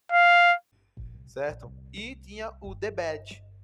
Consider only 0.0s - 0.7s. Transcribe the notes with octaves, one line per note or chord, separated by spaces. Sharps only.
F5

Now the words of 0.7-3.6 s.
certo? E tinha o The Bat,